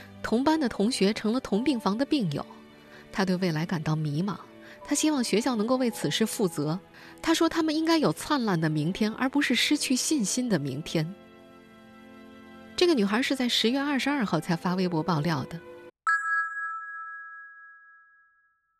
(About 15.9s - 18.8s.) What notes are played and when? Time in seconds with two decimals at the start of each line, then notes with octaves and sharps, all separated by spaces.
16.07 E6 G#6